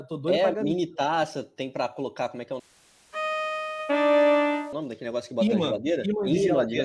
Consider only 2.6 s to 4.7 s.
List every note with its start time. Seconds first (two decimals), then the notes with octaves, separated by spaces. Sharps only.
3.13 D#5
3.90 D4 D#4 D5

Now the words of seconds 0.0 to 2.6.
Eu tô doido é, pra mini taça, tem para colocar, como é que é o